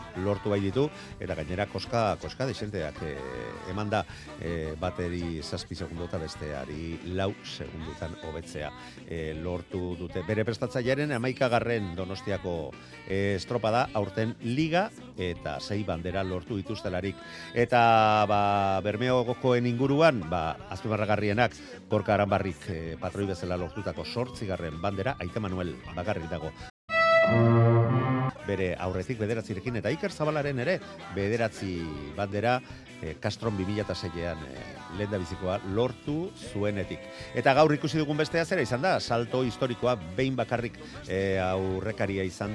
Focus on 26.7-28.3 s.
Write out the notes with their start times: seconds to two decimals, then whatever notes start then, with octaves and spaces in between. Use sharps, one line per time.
26.91 E5
27.27 A#2
27.87 C3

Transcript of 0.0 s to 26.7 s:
lortu bai ditu, eta gainera koska, koska desenteak e, eman da e, bateri zazpi segundu eta besteari lau segundutan hobetzea e, lortu dute. Bere prestatzailearen amaikagarren donostiako e, estropada aurten liga eta sei bandera lortu dituztelarik. Eta ba, Bermeo gokoen inguruan, ba, azpimarragarrienak Gorka Aranbarrik e, patroi bezala lortutako sortzigarren bandera, Aita Manuel bakarrik dago